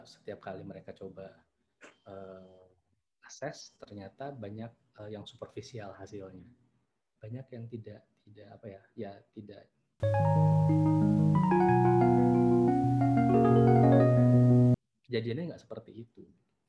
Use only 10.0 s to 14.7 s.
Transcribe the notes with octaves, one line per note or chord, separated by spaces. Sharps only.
G#2 C#5
G#5
D#3
A#5
D#3
D#3
D#4
D#4
G#3
D#3
F#3 B5
A#5
F4 G#5
F#5
B2 G#5
F4 F#5
B3 F5
B3
F4
F4
C#4 F#5
B2
C#4 F5
A#3 F5
F#4
A#3 G#4
G#4
B2
A#4
B2 F#5
F5
C#4 D#5
C#5
B2 D#5
B3
B2
B2